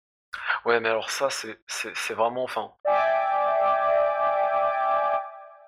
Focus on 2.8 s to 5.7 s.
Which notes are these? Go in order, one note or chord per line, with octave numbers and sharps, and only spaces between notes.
D5 E5 G5 G#5 D6